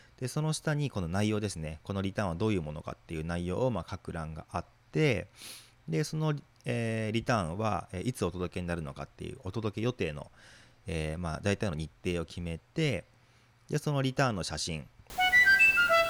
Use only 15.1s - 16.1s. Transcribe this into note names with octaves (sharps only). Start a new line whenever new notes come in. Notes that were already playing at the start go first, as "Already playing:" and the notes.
F#5
B6
G6
E7
F6
E5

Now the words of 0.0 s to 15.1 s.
で、その下にこの内容ですね。このリターンはどういうものかっていう内容をまあ書く欄があっ、て、で、その、えー、リターンは、えいつお届けになるのかっていうお届け予定の、えー、まあ、大体の日程を決めて、で、そのリターンの写真、